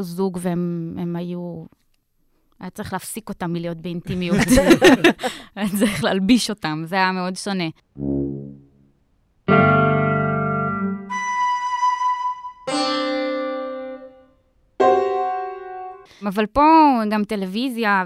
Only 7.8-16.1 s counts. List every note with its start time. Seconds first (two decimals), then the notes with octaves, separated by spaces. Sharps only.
7.97 C#2
9.48 G1 G3 A3 F5
11.10 B5
12.67 C4 D4
14.80 F#4 G4 C5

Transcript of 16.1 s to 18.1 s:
אבל פה גם טלוויזיה,